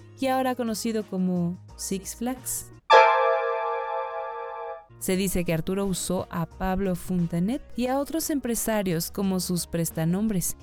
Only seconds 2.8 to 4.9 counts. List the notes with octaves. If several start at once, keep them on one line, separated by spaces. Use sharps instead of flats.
A#4 C5 E5 G#5 A5 D6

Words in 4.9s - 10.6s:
Se dice que Arturo usó a Pablo Fontanet y a otros empresarios como sus prestanombres